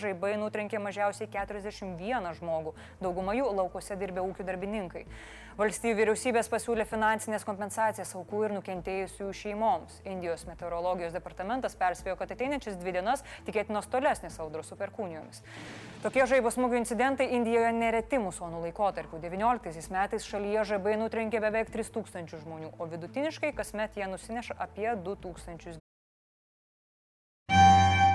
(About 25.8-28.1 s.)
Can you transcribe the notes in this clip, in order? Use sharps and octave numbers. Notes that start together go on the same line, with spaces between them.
F#2 G5